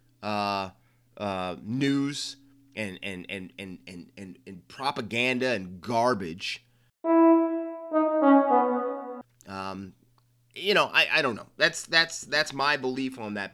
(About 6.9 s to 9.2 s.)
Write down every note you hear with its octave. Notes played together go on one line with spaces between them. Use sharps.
E4
D#4
C#4
B3